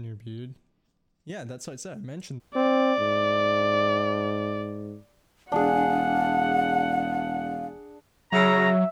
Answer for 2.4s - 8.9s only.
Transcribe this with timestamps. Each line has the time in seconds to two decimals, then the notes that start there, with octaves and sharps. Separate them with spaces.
2.55 C4 D5
2.99 G#2
5.52 E1 D4 G#4 F5 F#5
8.32 C#3 F#3 E5 A#5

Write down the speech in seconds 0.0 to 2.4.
your beard. Yeah, that's what I said. I mentioned